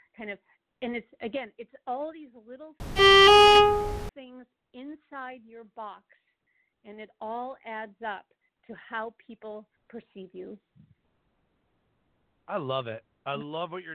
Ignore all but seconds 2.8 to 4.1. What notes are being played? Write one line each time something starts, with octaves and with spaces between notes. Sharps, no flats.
G4
G#4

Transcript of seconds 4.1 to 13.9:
things inside your box, and it all adds up to how people perceive you. I love it. I love what you're